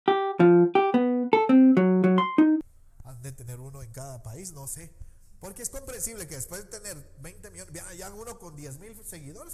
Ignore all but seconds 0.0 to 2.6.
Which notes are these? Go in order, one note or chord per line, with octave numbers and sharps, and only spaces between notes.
G4
F3
G4
B3
A4
C4
F#3
F#3
C6
D#4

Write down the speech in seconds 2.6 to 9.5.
han de tener uno en cada país, no sé. Porque es comprensible que después de tener 20 millones, ya uno con 10 mil seguidores,